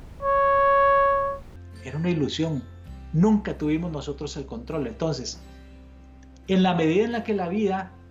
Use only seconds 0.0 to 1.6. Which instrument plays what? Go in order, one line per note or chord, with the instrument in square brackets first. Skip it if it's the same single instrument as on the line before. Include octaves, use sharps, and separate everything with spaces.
[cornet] C#5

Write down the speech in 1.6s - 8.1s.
Era una ilusión. Nunca tuvimos nosotros el control. Entonces, en la medida en la que la vida